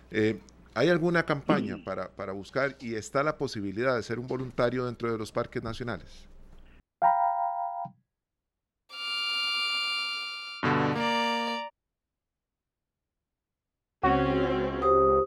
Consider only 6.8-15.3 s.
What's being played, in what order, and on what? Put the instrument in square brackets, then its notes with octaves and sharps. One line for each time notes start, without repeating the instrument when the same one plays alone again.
[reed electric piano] F5 G5 A#5 B5
[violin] D6 F6
[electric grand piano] G2 B2 D3
[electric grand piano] A#3 [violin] D5 A#5
[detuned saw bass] C#2 [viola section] C4 C#4 [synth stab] F#4
[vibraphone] G4 C5 D#6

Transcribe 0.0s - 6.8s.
Eh, ¿Hay alguna campaña para, para buscar y está la posibilidad de ser un voluntario dentro de los parques nacionales?